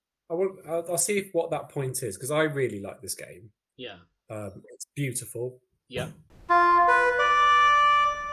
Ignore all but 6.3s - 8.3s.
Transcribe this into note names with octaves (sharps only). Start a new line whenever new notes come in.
F4
B4
D5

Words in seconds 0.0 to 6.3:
I will. I'll, I'll see if, what that point is because I really like this game. Yeah. Um, it's beautiful. Yeah.